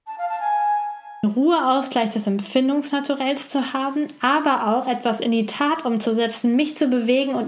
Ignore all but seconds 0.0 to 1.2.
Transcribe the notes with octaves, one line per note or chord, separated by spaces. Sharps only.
A5
F5
A5
G#5